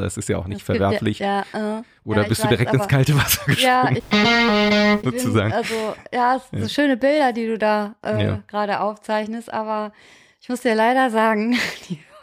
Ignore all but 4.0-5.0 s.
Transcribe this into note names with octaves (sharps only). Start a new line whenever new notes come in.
G#3
A#3
G#3
G#3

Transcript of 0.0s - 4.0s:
Das ist ja auch nicht verwerflich. Ja, ja, äh, oder ja, bist du weiß, direkt ins kalte Wasser Ja, gesprungen ich